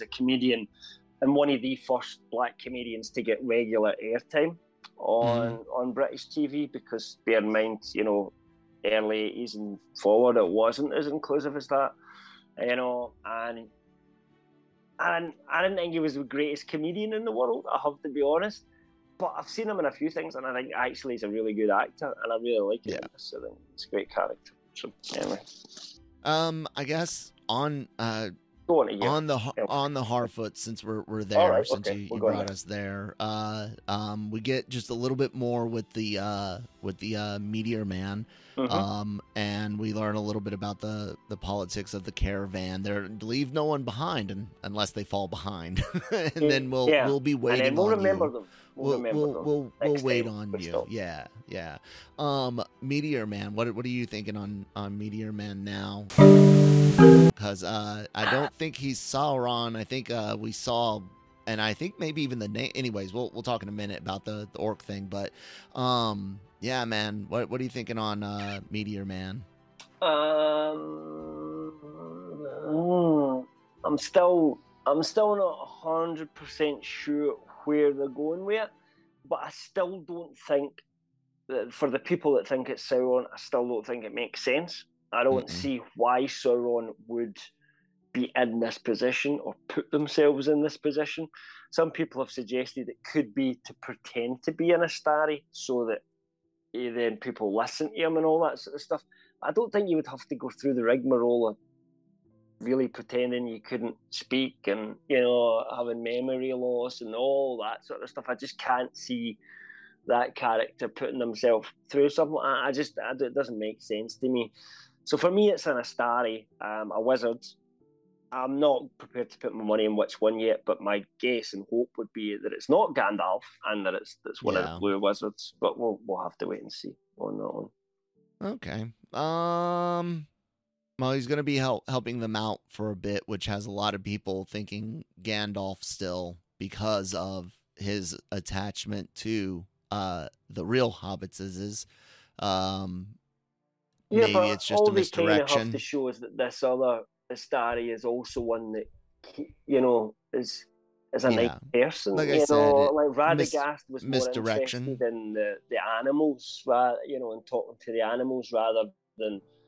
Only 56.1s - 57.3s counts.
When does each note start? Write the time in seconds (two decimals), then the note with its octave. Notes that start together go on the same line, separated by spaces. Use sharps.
56.18 D3 G3 D4 G4 D5
56.98 E3 C4 G4 A#4